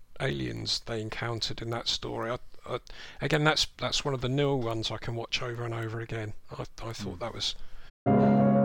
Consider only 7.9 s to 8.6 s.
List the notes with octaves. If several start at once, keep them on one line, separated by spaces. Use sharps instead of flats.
C#3 G#3 B3 F5
F5
C#5